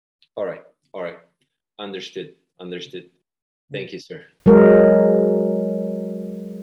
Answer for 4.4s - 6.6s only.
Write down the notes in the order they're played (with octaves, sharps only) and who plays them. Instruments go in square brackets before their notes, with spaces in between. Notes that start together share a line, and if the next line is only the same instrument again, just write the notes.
[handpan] F#3 G#3 A#4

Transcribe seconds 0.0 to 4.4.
All right. All right. Understood. Understood. Thank you, sir.